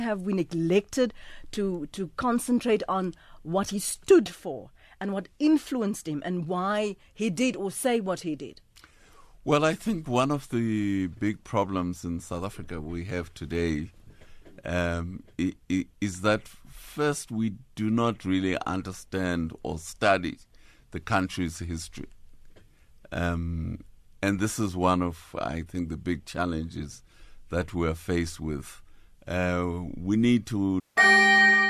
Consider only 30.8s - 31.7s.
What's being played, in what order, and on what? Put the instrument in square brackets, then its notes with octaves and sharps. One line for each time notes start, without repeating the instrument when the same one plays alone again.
[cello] G#3 G4 [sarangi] G5 [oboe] D6 [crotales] A#6